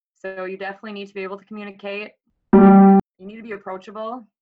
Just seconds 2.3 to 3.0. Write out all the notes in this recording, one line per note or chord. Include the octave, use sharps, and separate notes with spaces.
G3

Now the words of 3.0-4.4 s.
You need to be approachable,